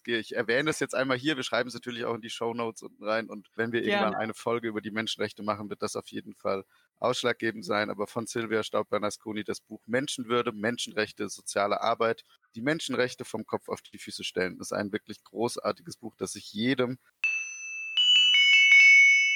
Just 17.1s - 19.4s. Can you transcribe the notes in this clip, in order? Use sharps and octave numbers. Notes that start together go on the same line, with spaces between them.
E7
F#7
E7
C#7
E7
C#7
E7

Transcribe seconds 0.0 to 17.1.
gehe. Ich erwähne es jetzt einmal hier. Wir schreiben es natürlich auch in die Show Notes unten rein. Und wenn wir Gerne. irgendwann eine Folge über die Menschenrechte machen, wird das auf jeden Fall ausschlaggebend sein. Aber von Silvia Staub-Bernasconi das Buch Menschenwürde, Menschenrechte, soziale Arbeit die Menschenrechte vom Kopf auf die Füße stellen. Das ist ein wirklich großartiges Buch, das ich jedem,